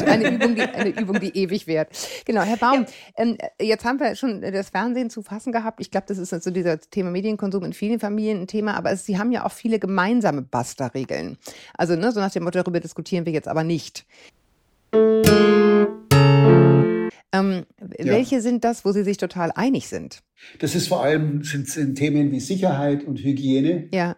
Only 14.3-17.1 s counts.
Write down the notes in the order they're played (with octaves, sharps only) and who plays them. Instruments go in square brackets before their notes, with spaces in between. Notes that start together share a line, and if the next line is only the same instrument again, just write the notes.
[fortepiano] A3
[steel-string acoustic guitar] G#3 F4
C#3 A4 A#5
[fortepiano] F3 A3